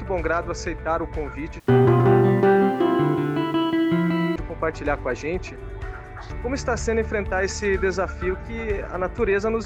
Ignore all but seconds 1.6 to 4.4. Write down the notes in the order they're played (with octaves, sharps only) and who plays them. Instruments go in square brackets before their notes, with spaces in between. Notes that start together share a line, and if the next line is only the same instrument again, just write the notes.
[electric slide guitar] B2 [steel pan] G4
[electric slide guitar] B2 [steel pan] F4
[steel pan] F4
[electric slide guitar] G3 [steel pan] G4
[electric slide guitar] G3
[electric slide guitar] G3 [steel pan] G4
[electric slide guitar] C4
[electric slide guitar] E4 [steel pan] F4
[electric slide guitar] D3
D3
E4
E4
E4
F3
E4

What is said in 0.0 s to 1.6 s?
bom grado aceitar o convite